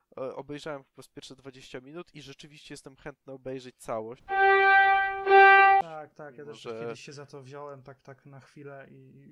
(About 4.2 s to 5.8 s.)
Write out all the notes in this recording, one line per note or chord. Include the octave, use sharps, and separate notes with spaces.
G4
G4